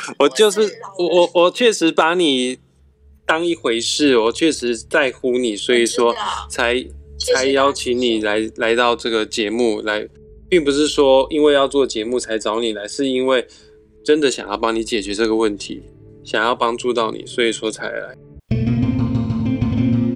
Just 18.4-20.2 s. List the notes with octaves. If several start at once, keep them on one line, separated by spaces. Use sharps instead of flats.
B2 A3
B2 A#3
A2 C4
A2
A2
A2
A2 C4
A2 B3
B3
A#2 C4
A#2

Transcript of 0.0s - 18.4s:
我就是我我我确实把你当一回事，我确实在乎你，所以说才才邀请你来来到这个节目来，并不是说因为要做节目才找你来，是因为真的想要帮你解决这个问题，想要帮助到你，所以说才来。